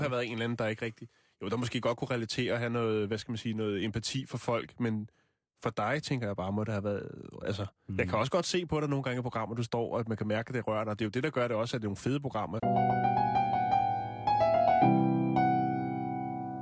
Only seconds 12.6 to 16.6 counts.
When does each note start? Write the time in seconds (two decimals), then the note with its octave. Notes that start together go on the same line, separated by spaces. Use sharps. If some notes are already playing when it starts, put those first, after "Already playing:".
12.62 B2 G3 F5
12.76 F#5
12.90 F#5
13.04 G5
13.17 G#5
13.35 G5
13.53 F#5
13.71 G5
14.27 G#5
14.40 E5
14.54 F5
14.68 F#5
14.81 C3 E3 G3 G5
15.36 F#5